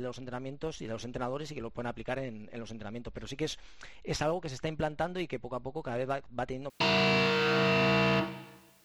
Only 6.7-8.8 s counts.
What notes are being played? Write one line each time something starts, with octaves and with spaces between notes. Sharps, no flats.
E4 A#4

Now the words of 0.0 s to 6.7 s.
de los entrenamientos y de los entrenadores y que lo pueden aplicar en, los entrenamientos. Pero sí que es, es algo que se está implantando y que poco a poco cada vez va, teniendo